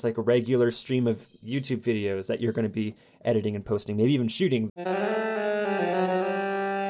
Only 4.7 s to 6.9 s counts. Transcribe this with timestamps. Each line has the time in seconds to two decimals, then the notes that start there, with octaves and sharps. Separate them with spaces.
4.77 F3
4.85 F#3
4.93 G3
5.01 G#3
5.08 A3
5.36 G#3
5.65 G3
5.79 F3
5.93 F#3
6.08 F#3
6.22 G3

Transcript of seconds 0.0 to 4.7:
like a regular stream of YouTube videos that you're going to be editing and posting, maybe even shooting